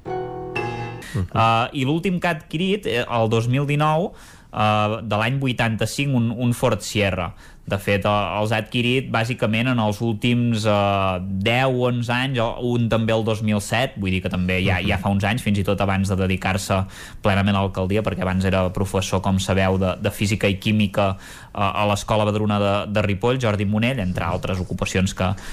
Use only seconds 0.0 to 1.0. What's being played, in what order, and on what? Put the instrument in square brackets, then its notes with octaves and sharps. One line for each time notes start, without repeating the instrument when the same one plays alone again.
[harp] E1 F#4 F#5
[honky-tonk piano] A#2 G#4 E7